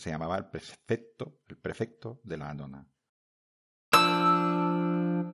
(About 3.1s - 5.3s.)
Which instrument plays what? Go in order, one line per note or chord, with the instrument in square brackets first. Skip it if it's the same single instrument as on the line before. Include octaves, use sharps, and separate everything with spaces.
[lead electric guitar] F3 D4 [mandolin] E6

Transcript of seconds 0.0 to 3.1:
se llamaba el prefecto, el prefecto de la Anona,